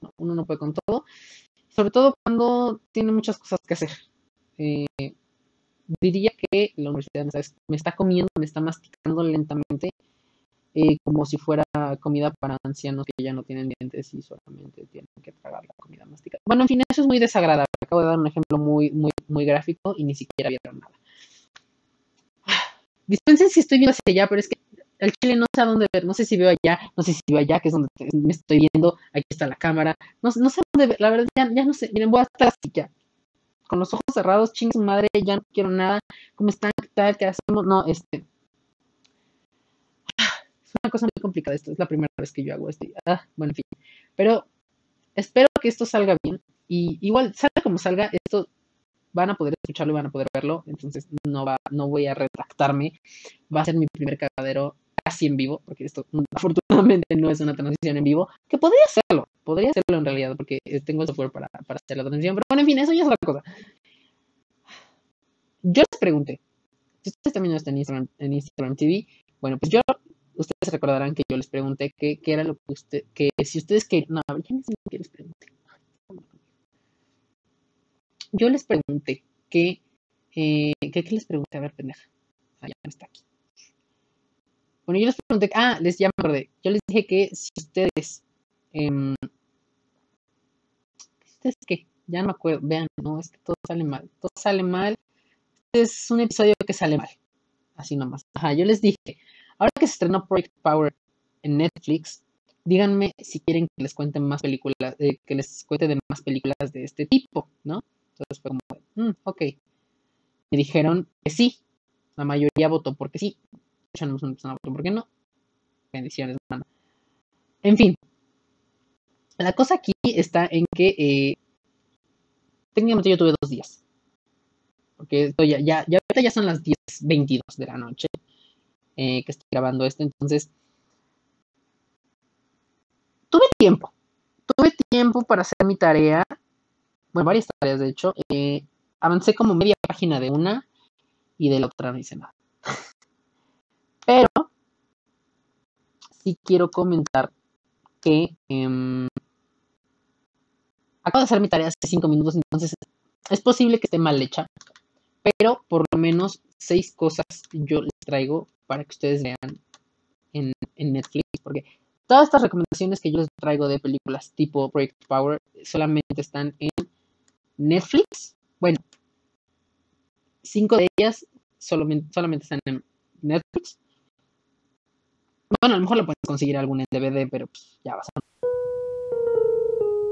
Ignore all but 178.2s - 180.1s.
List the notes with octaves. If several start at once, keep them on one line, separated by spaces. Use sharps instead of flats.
B4
A#4
A#4
A4
G#4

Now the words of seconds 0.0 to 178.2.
¿no? uno no puede con todo, sobre todo cuando tiene muchas cosas que hacer. Eh, diría que la universidad me está comiendo, me está masticando lentamente, eh, como si fuera comida para ancianos que ya no tienen dientes y solamente tienen que tragar la comida masticada. Bueno, en fin, eso es muy desagradable. Acabo de dar un ejemplo muy, muy, muy gráfico y ni siquiera vieron nada. Dispensen si estoy viendo hacia allá, pero es que el chile no sé a dónde ver. No sé si veo allá, no sé si veo allá, que es donde me estoy viendo. Aquí está la cámara. No, no sé dónde ver. La verdad, ya, ya no sé. Miren, voy a estar así ya. Con los ojos cerrados, ching su madre, ya no quiero nada. ¿Cómo están? ¿Qué tal? ¿Qué hacemos? No, este. Es una cosa muy complicada esto. Es la primera vez que yo hago esto. Ah, bueno, en fin. Pero espero que esto salga bien. Y igual, salga como salga, esto van a poder escucharlo y van a poder verlo. Entonces no va, no voy a retractarme. Va a ser mi primer cagadero casi en vivo, porque esto afortunadamente no es una transición en vivo, que podría hacerlo, podría hacerlo en realidad, porque tengo el software para, para hacer la transición, pero bueno, en fin, eso ya es otra cosa. Yo les pregunté, si ustedes también están en Instagram, en Instagram TV, bueno, pues yo, ustedes recordarán que yo les pregunté que era lo que usted, que si ustedes que, no, ya no sé qué les pregunté. yo les pregunté que, eh, ¿qué, les pregunté? A ver, pendeja. Ah, ya no está aquí. Bueno, yo les pregunté, ah, les ya me acordé. Yo les dije que si ustedes, eh, ¿ustedes qué? Ya no me acuerdo, vean, no, es que todo sale mal, todo sale mal. Este es un episodio que sale mal, así nomás. Ajá, yo les dije, ahora que se estrenó Project Power en Netflix, díganme si quieren que les cuente más películas, eh, que les cuente de más películas de este tipo, ¿no? Entonces fue como, mm, ok. Me dijeron que sí. La mayoría votó porque sí. No una persona votó porque no. Bendiciones, hermano. En fin. La cosa aquí está en que eh, técnicamente yo tuve dos días. Porque esto ya, ya, ya, ya son las 10.22 de la noche eh, que estoy grabando esto. Entonces, tuve tiempo. Tuve tiempo para hacer mi tarea. Bueno, varias tareas, de hecho. Eh, avancé como media página de una y de la otra no hice nada. Pero sí quiero comentar que em, acabo de hacer mi tarea hace cinco minutos, entonces es posible que esté mal hecha, pero por lo menos seis cosas yo les traigo para que ustedes vean en, Netflix, porque Todas estas recomendaciones que yo les traigo de películas tipo Project Power solamente están en Netflix. Bueno, cinco de ellas solamente están en Netflix. Bueno, a lo mejor lo puedes conseguir algún en DVD, pero pues, ya vas a